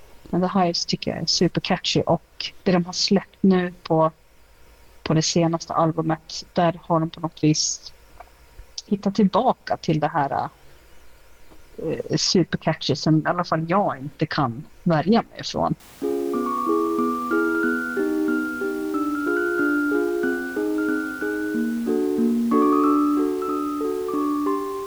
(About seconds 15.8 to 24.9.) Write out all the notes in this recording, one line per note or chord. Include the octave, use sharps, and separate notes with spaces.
C#4 F4 G#4
B3 D6
C#6
D6
E4 G#4
B3 D6
E4 G#4 F6
F6
B3 F#6
D#4 G4
B3 F6
D#4 G4
D4 E6
F6
F4 G#4 F6
F#6
D4 F6
F4 G#4
C4 F#6
D#4 G#4
F6
C4 F#6
D#4 G#4 F#6
A#3
D4 F#4 A4
A#3
D4 F#4 A4 C#6
D6
D#6
D4 E6
F#4 A4
E6
D4 D#6
F#4 A4
D6
D4 C#6
G4 C6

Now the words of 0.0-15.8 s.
Men The Hives tycker jag är supercatchy och det de har släppt nu på, på det senaste albumet, där har de på något vis hittat tillbaka till det här uh, supercatchy som i alla fall jag inte kan värja mig ifrån.